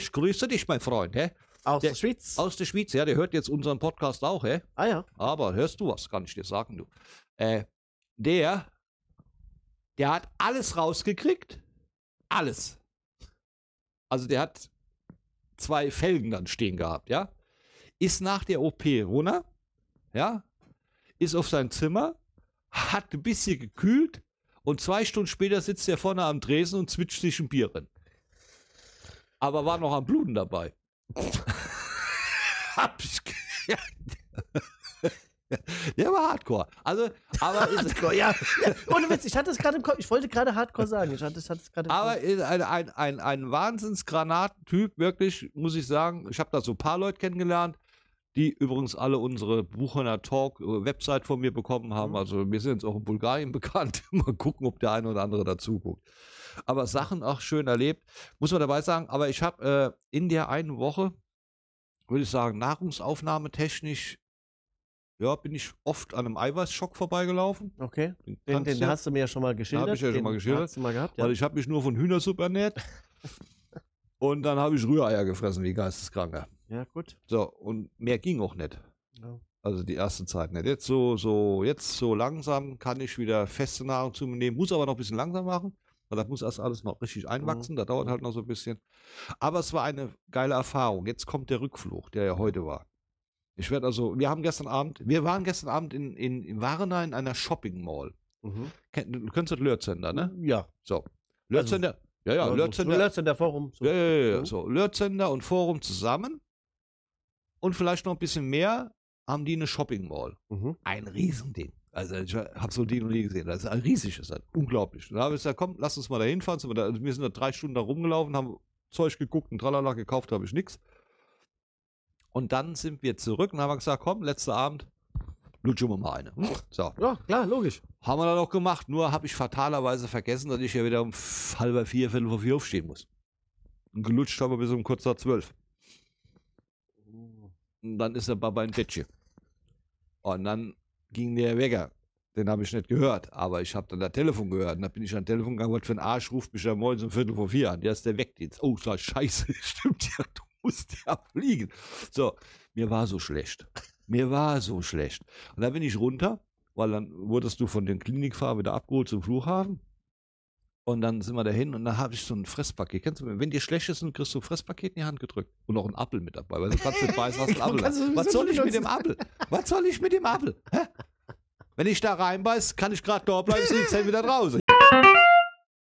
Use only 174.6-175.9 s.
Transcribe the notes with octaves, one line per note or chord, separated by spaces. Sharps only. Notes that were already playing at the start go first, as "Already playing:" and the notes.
B4
C#5
C4
G4
F5